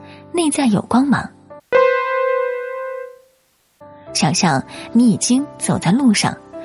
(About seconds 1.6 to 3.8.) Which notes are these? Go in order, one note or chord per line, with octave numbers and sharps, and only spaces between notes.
B4 C5 C6